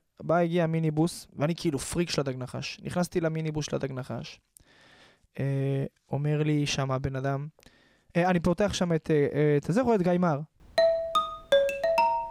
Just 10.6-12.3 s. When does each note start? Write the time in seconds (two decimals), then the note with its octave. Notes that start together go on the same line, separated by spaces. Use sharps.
10.78 E5
11.15 D#6
11.52 C#5
11.69 E7
11.84 E5
11.98 A#5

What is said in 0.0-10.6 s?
בא, הגיע מיניבוס, ואני כאילו פריק של הדג נחש. נכנסתי למיניבוס של הדג נחש. אה, אומר לי שם הבן אדם, אה, אני פותח שם את, אה, אה, את זה, רואה את גיא מר.